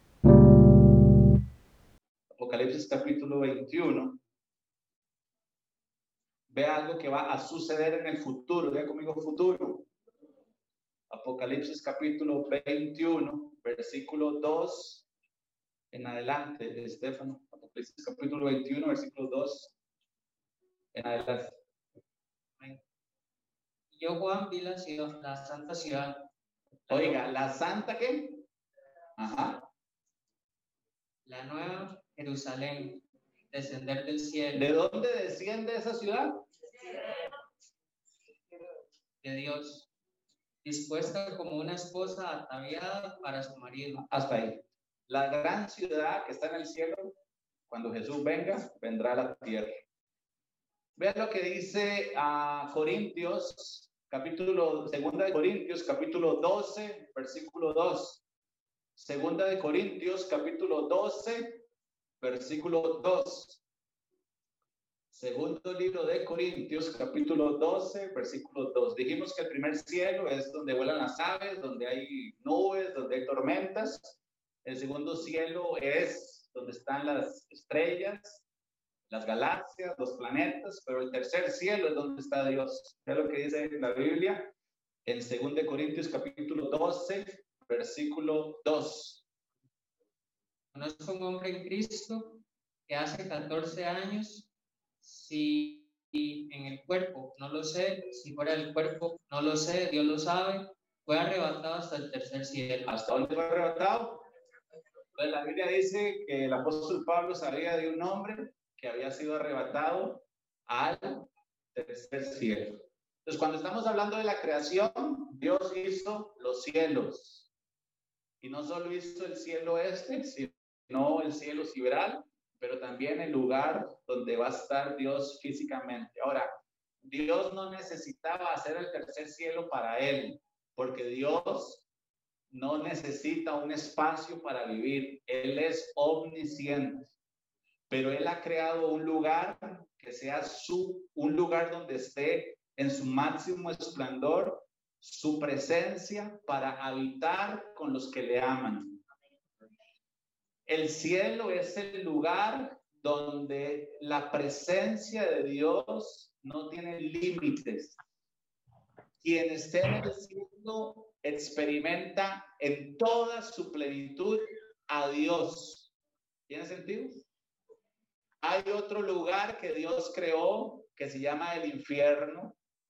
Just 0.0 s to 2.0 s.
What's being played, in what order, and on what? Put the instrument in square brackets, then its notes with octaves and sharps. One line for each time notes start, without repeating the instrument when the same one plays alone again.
[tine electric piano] C#2 A#2 C#3 G3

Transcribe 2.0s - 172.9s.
Apocalipsis capítulo 21. Vea algo que va a suceder en el futuro, vea conmigo futuro. Apocalipsis capítulo 21, versículo 2 en adelante, Estefano. Apocalipsis capítulo 21, versículo 2 en adelante. Yo, Juan, vi la ciudad, la santa ciudad. Oiga, ¿la santa qué? Ajá. La nueva Jerusalén, descender del cielo. ¿De dónde desciende esa ciudad? De Dios dispuesta como una esposa ataviada para su marido. Hasta ahí. La gran ciudad que está en el cielo, cuando Jesús venga, vendrá a la tierra. Vean lo que dice a Corintios, capítulo, segunda de Corintios, capítulo 12, versículo 2. Segunda de Corintios, capítulo 12, versículo 2. Segundo libro de Corintios, capítulo 12, versículo 2. Dijimos que el primer cielo es donde vuelan las aves, donde hay nubes, donde hay tormentas. El segundo cielo es donde están las estrellas, las galaxias, los planetas, pero el tercer cielo es donde está Dios. Es lo que dice la Biblia en 2 Corintios capítulo 12, versículo 2. Conozco un hombre en Cristo que hace 14 años si en el cuerpo no lo sé, si fuera del cuerpo no lo sé, Dios lo sabe, Fue arrebatado hasta el tercer cielo. ¿Hasta dónde fue arrebatado? Pues la Biblia dice que el apóstol Pablo sabía de un hombre que había sido arrebatado al tercer cielo. Entonces, cuando estamos hablando de la creación, Dios hizo los cielos. Y no solo hizo el cielo este, sino el cielo sideral, pero también el lugar donde va a estar Dios físicamente. Ahora, Dios no necesitaba hacer el tercer cielo para él, porque Dios no necesita un espacio para vivir. Él es omnisciente, pero Él ha creado un lugar que sea su, un lugar donde esté en su máximo esplendor su presencia para habitar con los que le aman. El cielo es el lugar donde la presencia de Dios no tiene límites. Quien esté en el cielo experimenta en toda su plenitud a Dios. ¿Tiene sentido? Hay otro lugar que Dios creó que se llama el infierno